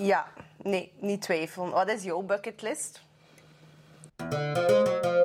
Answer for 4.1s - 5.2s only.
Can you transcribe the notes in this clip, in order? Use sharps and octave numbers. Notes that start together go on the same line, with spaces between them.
E2
D3
F3
G#3
F#3
F3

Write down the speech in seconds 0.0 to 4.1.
Ja, nee, niet twijfelen. Wat is jouw bucketlist?